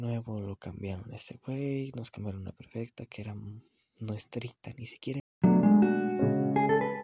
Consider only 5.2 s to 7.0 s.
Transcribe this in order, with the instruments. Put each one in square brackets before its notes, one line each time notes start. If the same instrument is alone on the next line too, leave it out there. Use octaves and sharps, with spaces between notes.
[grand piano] B2 A3 D4 [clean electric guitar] F#3
[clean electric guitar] G#3
F#4
[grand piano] C#3 G#3 C#4
[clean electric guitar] G#4
A4
B4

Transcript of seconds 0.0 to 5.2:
nuevo lo cambiaron ese güey, nos cambiaron una perfecta que era no estricta, ni siquiera